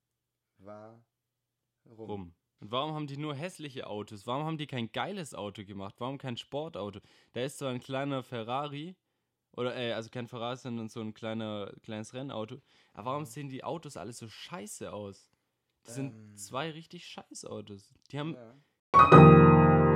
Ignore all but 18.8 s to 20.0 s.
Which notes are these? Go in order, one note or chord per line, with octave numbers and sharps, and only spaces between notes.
C#6
D#6
F2 C3 D#3 A#3 D#6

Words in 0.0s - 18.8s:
Warum? rum. Und warum haben die nur hässliche Autos? Warum haben die kein geiles Auto gemacht? Warum kein Sportauto? Da ist zwar ein kleiner Ferrari, oder äh, also kein Ferrari, sondern so ein kleiner, kleines Rennauto. Aber warum sehen die Autos alle so scheiße aus? Das sind zwei richtig scheiß Autos. Die haben, Ja.